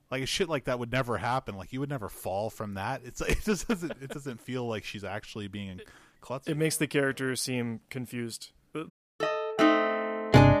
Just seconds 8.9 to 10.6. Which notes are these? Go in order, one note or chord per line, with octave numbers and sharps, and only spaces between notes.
A4 D#5
A3 C4 D#4
G1 C3 G#3 D4 G#4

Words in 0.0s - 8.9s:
like a shit like that would never happen. Like you would never fall from that. It's it just doesn't it doesn't feel like she's actually being klutzy. it makes the character seem confused,